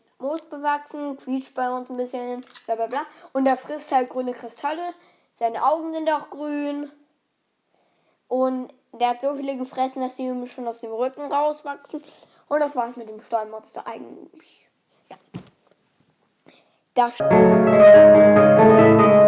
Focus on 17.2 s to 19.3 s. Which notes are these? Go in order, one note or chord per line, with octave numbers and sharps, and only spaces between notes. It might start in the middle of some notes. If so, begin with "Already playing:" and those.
Already playing: C#3 D#5
F#3 A3
C#3
E5
G#3
D#5
G#2 C#5
D#3 G#3
C#3 D#5
E3 A3
D#5
A2 E5
G#3 D#5